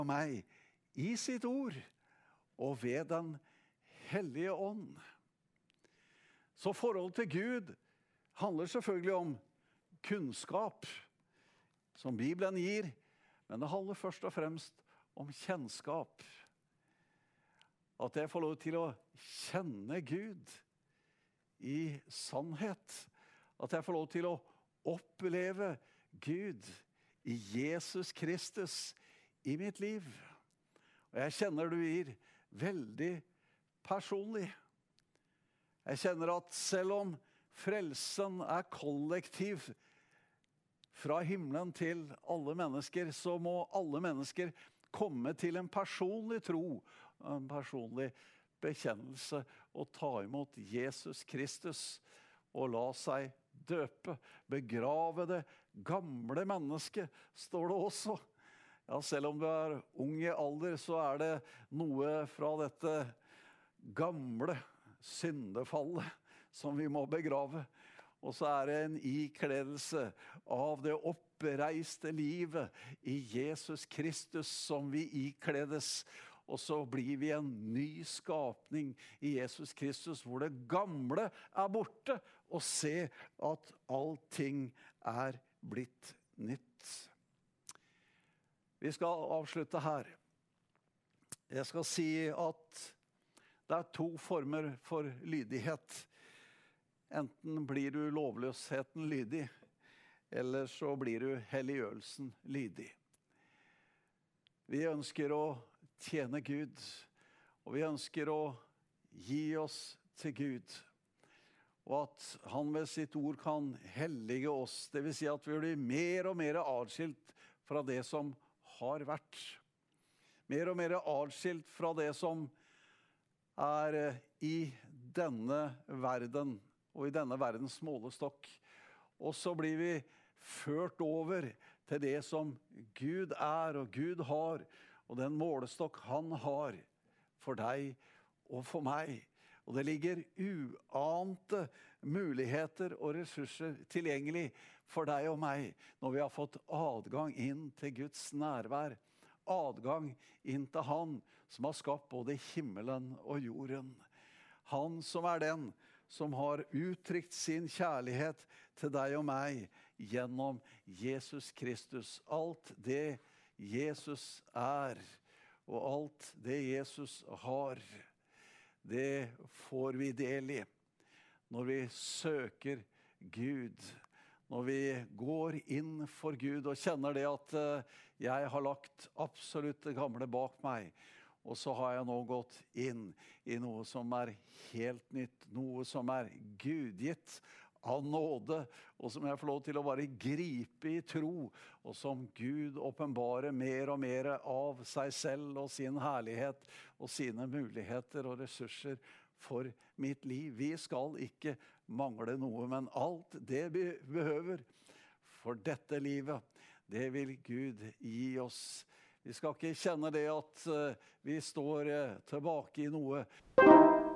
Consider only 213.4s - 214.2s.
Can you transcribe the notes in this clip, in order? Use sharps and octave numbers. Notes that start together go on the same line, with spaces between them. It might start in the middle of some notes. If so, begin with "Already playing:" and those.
D#4 E4 G4 C5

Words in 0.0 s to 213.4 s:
og meg i sitt ord og ved Den hellige ånd. Så forholdet til Gud handler selvfølgelig om kunnskap, som Bibelen gir, men det handler først og fremst om kjennskap. At jeg får lov til å kjenne Gud i sannhet. At jeg får lov til å oppleve Gud i Jesus Kristus i mitt liv. Og jeg kjenner du gir veldig personlig. Jeg kjenner at selv om frelsen er kollektiv fra himmelen til alle mennesker, så må alle mennesker komme til en personlig tro, en personlig bekjennelse, og ta imot Jesus Kristus og la seg døpe. Begrave det gamle mennesket, står det også. Ja, selv om du er ung i alder, så er det noe fra dette gamle syndefallet som vi må begrave. Og så er det en ikledelse av det oppreiste livet i Jesus Kristus som vi ikledes. Og så blir vi en ny skapning i Jesus Kristus, hvor det gamle er borte, og se at allting er blitt nytt. Vi skal avslutte her. Jeg skal si at det er to former for lydighet. Enten blir du lovløsheten lydig, eller så blir du helliggjørelsen lydig. Vi ønsker å tjene Gud, og vi ønsker å gi oss til Gud. Og at Han ved sitt ord kan hellige oss, dvs. Si at vi blir mer og mer atskilt fra det som har vært. Mer og mer atskilt fra det som er i denne verden og i denne verdens målestokk. Og så blir vi ført over til det som Gud er og Gud har, og den målestokk han har for deg og for meg. Og det ligger uante muligheter og ressurser tilgjengelig for deg og meg når vi har fått adgang inn til Guds nærvær. Adgang inn til Han som har skapt både himmelen og jorden. Han som er den som har uttrykt sin kjærlighet til deg og meg gjennom Jesus Kristus. Alt det Jesus er, og alt det Jesus har, det får vi del i når vi søker Gud. Når vi går inn for Gud og kjenner det at eh, jeg har lagt absolutt det gamle bak meg og så har jeg nå gått inn i noe som er helt nytt, noe som er gudgitt av nåde, og som jeg får lov til å bare gripe i tro, og som Gud åpenbarer mer og mer av seg selv og sin herlighet og sine muligheter og ressurser for mitt liv. Vi skal ikke mangle noe, men alt det vi behøver for dette livet, det vil Gud gi oss vi skal ikke kjenne det at eh, vi står eh, tilbake i noe,